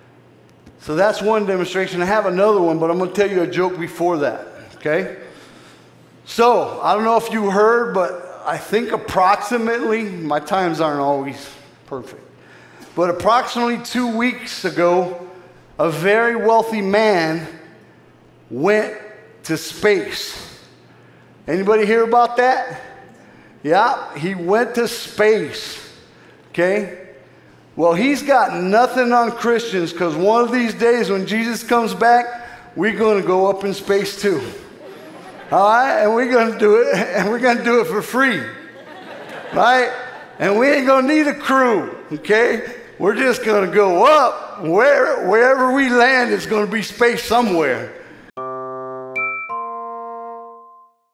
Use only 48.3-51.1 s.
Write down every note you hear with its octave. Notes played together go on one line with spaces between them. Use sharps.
C3 D6
E6 D7
A#3 C6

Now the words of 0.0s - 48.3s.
So that's one demonstration. I have another one, but I'm going to tell you a joke before that, okay? So, I don't know if you heard, but I think approximately, my times aren't always perfect, but approximately two weeks ago, a very wealthy man went to space. Anybody hear about that? Yeah, he went to space. Okay? Well, he's got nothing on Christians because one of these days when Jesus comes back, we're going to go up in space too. All right? And we're going to do it, and we're going to do it for free. Right? And we ain't going to need a crew, okay? We're just going to go up. Where, wherever we land, it's going to be space somewhere,